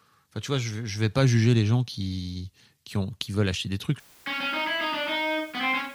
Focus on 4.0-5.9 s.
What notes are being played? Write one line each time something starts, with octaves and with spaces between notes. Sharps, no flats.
C#4
C#4
D#4
E4
D#4
D4
D#4
B3
C4
C#4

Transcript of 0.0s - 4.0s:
Enfin, tu vois, je, je vais pas juger les gens qui qui ont qui veulent acheter des trucs.